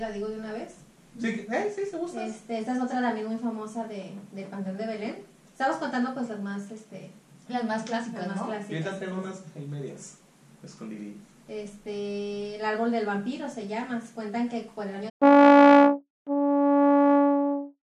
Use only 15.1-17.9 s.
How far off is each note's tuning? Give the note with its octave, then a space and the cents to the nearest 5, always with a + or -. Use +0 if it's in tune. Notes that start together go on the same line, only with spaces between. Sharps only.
C#4 +45
C#4 +40